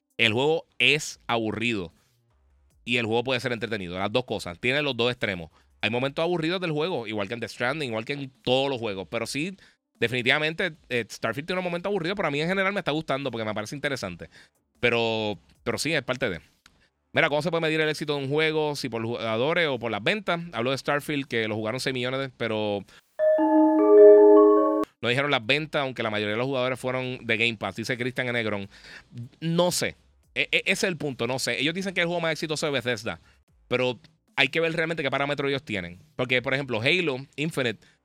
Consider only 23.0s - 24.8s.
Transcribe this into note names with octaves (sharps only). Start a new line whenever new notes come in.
D#5
D#4
D#4
G#4
D#5
D#4
C#6
C#5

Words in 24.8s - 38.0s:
no dijeron las ventas, aunque la mayoría de los jugadores fueron de Game Pass, dice Christian Negron. No sé. E, e, ese es el punto, no sé. Ellos dicen que el juego más exitoso de Bethesda, pero hay que ver realmente qué parámetros ellos tienen. Porque, por ejemplo, Halo Infinite,